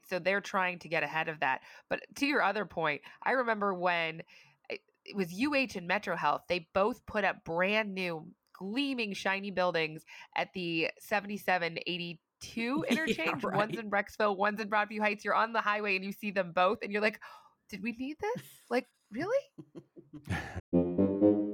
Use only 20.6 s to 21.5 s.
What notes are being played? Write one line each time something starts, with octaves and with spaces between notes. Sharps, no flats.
F2
G2
G#2